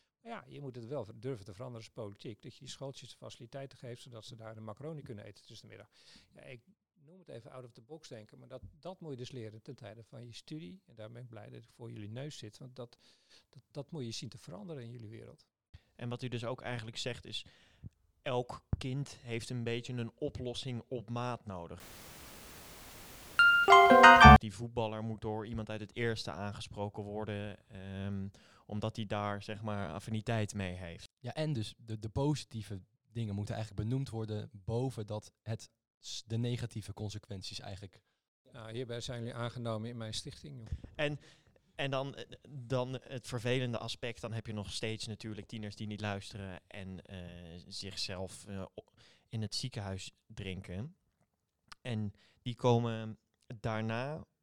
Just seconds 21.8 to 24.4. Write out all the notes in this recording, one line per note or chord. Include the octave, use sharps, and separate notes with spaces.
F6
G4 F5 C6
B3 C5
F5 A#5 C6 D#6 F#6 G6
C#2 A3 F#5 A5 D6 G6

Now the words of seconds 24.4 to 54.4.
Die voetballer moet door iemand uit het eerste aangesproken worden, um, omdat hij daar zeg maar affiniteit mee heeft. Ja, en dus de, de positieve dingen moeten eigenlijk benoemd worden boven dat het de negatieve consequenties eigenlijk hierbij zijn jullie aangenomen in mijn stichting. Joh. En, en dan, dan het vervelende aspect, dan heb je nog steeds natuurlijk tieners die niet luisteren en uh, zichzelf uh, in het ziekenhuis drinken. En die komen daarna